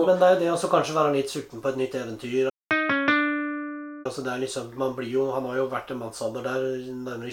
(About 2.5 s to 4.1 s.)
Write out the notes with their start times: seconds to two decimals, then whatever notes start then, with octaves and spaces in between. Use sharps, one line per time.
2.71 D#4
2.89 C#4
3.08 D4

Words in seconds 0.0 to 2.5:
Men det er jo det å kanskje være litt sulten på et nytt eventyr.